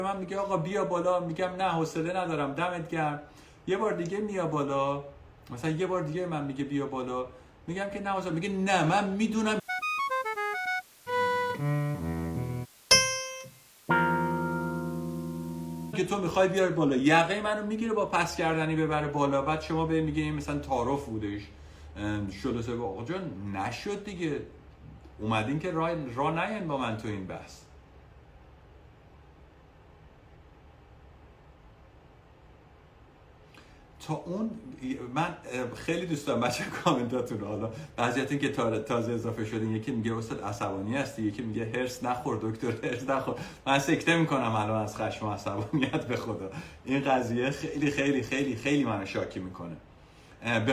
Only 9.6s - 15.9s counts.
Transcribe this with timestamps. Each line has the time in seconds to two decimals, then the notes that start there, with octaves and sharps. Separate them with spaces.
9.69 F#5
9.82 D#6
9.99 C#6
10.10 C5
10.25 A4
10.36 G#4
10.54 F#5
10.66 F#5
11.10 B4
11.58 D3
11.99 E2
12.35 B2
12.91 C5
13.89 E2 F3 A#4